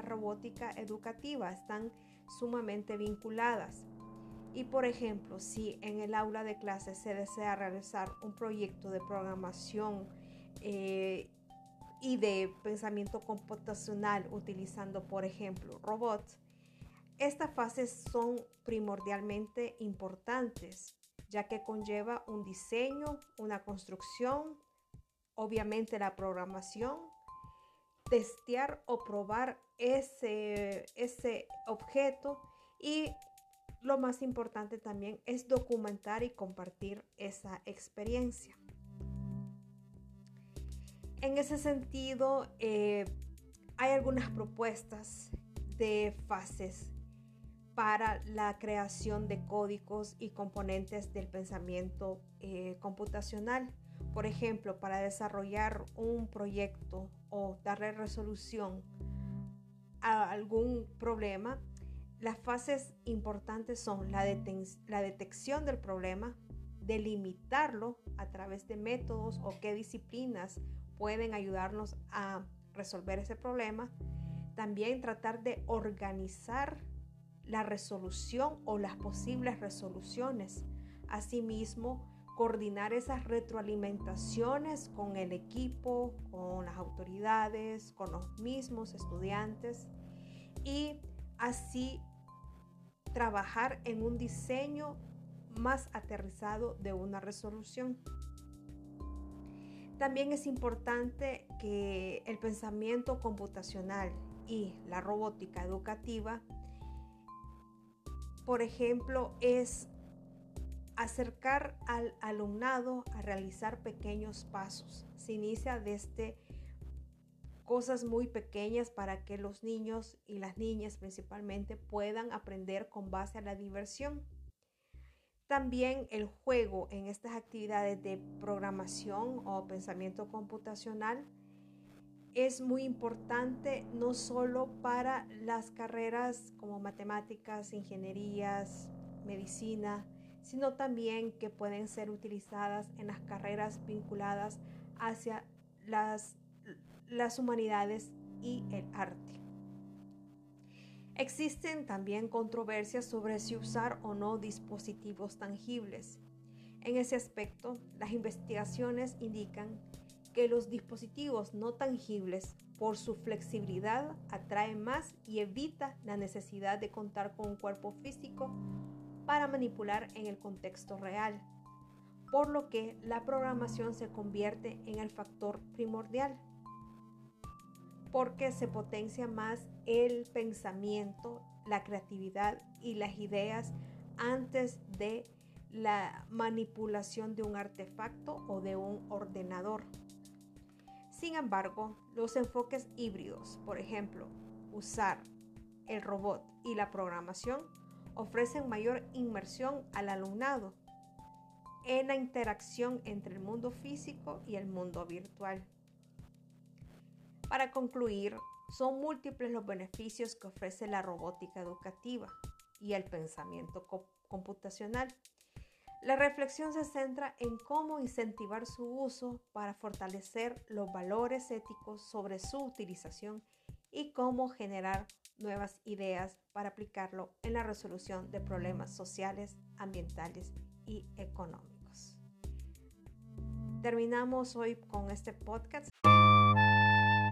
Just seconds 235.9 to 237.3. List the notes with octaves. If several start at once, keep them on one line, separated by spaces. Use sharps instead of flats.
G#2 D6
A5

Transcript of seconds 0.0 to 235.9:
robótica educativa, están sumamente vinculadas. Y por ejemplo, si en el aula de clases se desea realizar un proyecto de programación eh, y de pensamiento computacional utilizando, por ejemplo, robots, estas fases son primordialmente importantes, ya que conlleva un diseño, una construcción, obviamente la programación, testear o probar ese, ese objeto y lo más importante también es documentar y compartir esa experiencia. En ese sentido, eh, hay algunas propuestas de fases para la creación de códigos y componentes del pensamiento eh, computacional. Por ejemplo, para desarrollar un proyecto o darle resolución a algún problema, las fases importantes son la, la detección del problema, delimitarlo a través de métodos o qué disciplinas pueden ayudarnos a resolver ese problema. También tratar de organizar la resolución o las posibles resoluciones. Asimismo, coordinar esas retroalimentaciones con el equipo, con las autoridades, con los mismos estudiantes y así trabajar en un diseño más aterrizado de una resolución. También es importante que el pensamiento computacional y la robótica educativa, por ejemplo, es acercar al alumnado a realizar pequeños pasos. Se inicia desde cosas muy pequeñas para que los niños y las niñas principalmente puedan aprender con base a la diversión. También el juego en estas actividades de programación o pensamiento computacional es muy importante no solo para las carreras como matemáticas, ingenierías, medicina, sino también que pueden ser utilizadas en las carreras vinculadas hacia las, las humanidades y el arte. Existen también controversias sobre si usar o no dispositivos tangibles. En ese aspecto, las investigaciones indican que los dispositivos no tangibles, por su flexibilidad, atraen más y evita la necesidad de contar con un cuerpo físico para manipular en el contexto real, por lo que la programación se convierte en el factor primordial porque se potencia más el pensamiento, la creatividad y las ideas antes de la manipulación de un artefacto o de un ordenador. Sin embargo, los enfoques híbridos, por ejemplo, usar el robot y la programación, ofrecen mayor inmersión al alumnado en la interacción entre el mundo físico y el mundo virtual. Para concluir, son múltiples los beneficios que ofrece la robótica educativa y el pensamiento computacional. La reflexión se centra en cómo incentivar su uso para fortalecer los valores éticos sobre su utilización y cómo generar nuevas ideas para aplicarlo en la resolución de problemas sociales, ambientales y económicos. Terminamos hoy con este podcast.